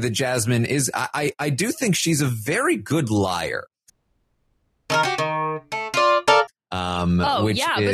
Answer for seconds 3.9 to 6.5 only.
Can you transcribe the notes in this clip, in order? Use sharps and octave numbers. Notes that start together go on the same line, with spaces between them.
D#3 A4 A#4
F#4 G4
D#3
A3
F4 D5
A4 A#4 D5 F5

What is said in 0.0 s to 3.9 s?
that Jasmine is I, I I do think she's a very good liar.